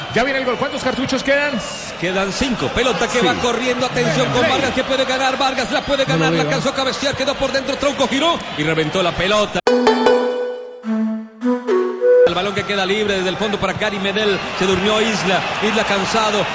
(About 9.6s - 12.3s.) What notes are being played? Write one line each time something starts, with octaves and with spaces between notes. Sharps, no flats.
B3 B4
A4
B4
A3
B3
A4
F#4
B4